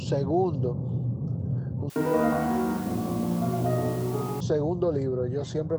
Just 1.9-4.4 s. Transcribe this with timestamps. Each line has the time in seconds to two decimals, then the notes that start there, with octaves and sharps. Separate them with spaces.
1.96 D#3 A#4
2.05 B4
2.14 D#2 D#5
2.23 F5
2.32 D#2 F#5
2.50 F#3
2.69 G#2
2.86 A#1
3.04 A#1
3.23 F3
3.42 B2 F5
3.53 F5
3.60 B1
3.66 D#5
3.78 B1
3.96 F#3
4.14 C#3 G#4